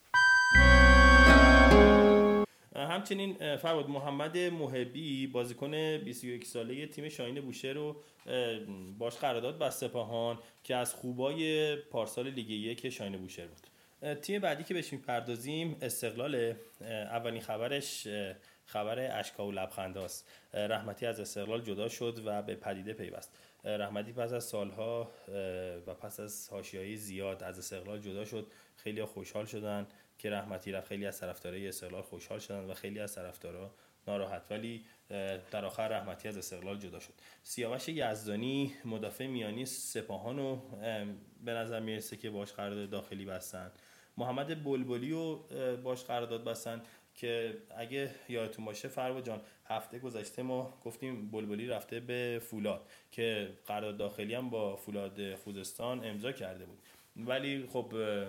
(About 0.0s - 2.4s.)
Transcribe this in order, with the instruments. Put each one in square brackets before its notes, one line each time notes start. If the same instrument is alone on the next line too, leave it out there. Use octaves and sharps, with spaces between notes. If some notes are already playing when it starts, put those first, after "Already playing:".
[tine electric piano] B5 [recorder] G6
[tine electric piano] B1 B6 [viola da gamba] E2 C4 C#5
[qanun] C#4 D#5 E5
G#3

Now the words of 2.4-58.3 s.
همچنین فرود محمد محبی بازیکن 21 ساله تیم شاین بوشه رو باش قرارداد بسته پاهان که از خوبای پارسال لیگ یک شاین بوشهر بود. تیم بعدی که بهش می‌پردازیم استقلال اولین خبرش خبر اشکا و لبخنداست. رحمتی از استقلال جدا شد و به پدیده پیوست. رحمتی پس از سالها و پس از حاشیه‌ای زیاد از استقلال جدا شد. خیلی خوشحال شدن که رحمتی رفت. خیلی از طرفدارای استقلال خوشحال شدن و خیلی از طرفدارا ناراحت. ولی در آخر رحمتی از استقلال جدا شد. سیاوش یزدانی مدافع میانی سپاهانو به نظر می‌رسه که باش قرارداد داخلی بستن. محمد بلبلی رو باش قرارداد بستن. که اگه یادتون باشه فروا جان هفته گذشته ما گفتیم بلبلی رفته به فولاد که قرارداد داخلی هم با فولاد خوزستان امضا کرده بود. ولی خب